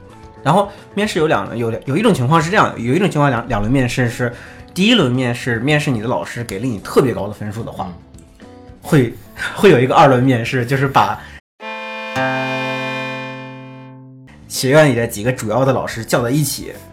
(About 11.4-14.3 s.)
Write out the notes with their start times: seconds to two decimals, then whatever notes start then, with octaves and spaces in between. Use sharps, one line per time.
11.61 A3 C5
12.16 C3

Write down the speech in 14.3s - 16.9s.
学院里的几个主要的老师叫在一起，